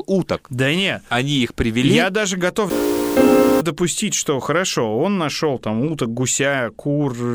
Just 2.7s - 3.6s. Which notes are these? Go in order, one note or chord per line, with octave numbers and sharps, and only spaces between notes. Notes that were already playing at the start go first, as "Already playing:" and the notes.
Already playing: A#3 D4 F4 G#4 C5
A#3 C4 D4 F4 G#4 C5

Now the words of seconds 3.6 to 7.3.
допустить, что хорошо, он нашел там уток, гуся, кур,